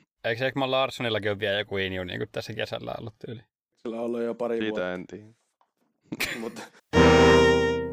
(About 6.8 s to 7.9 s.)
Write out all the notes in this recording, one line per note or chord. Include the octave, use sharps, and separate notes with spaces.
E2 C3 G3 A#4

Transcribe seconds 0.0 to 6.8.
Eikö Ekman Larssonillakin ole vielä joku inju, niin kuin tässä kesällä ollut tyyli? Sillä on ollut jo pari vuotta. Siitä en tiedä. mutta